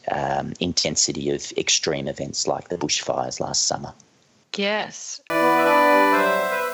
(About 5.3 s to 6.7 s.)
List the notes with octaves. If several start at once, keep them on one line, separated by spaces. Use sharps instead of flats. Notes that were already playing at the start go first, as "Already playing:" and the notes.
Already playing: E3 B4 D5
B3
E5
D4 B4 D5
G3
F#3 C5 E5
B3
B4